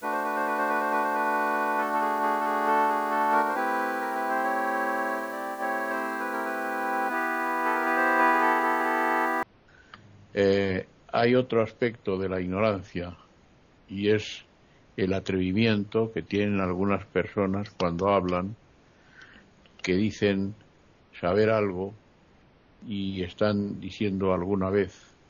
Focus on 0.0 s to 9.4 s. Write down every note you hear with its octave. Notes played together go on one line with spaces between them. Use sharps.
A3 D4 F#4 B4
C5
B4
C5
B4
C5
B4
C5
B4
C5
B4
A4
A4
G#4
G#4
A4
G#4
A4
G#4
A4
A#4
C5
A3 C4 E4 G4 B4
A#4
B4
C5
C#5
C#5
D5
C#5
C5
B4
A#4
B4
B3 E4 G4
A4
A#4
B4
C5
B4
G#4
A4
G#4
A4
G#4
A4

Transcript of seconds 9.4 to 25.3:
Eh, hay otro aspecto de la ignorancia y es el atrevimiento que tienen algunas personas cuando hablan, que dicen saber algo y están diciendo alguna vez,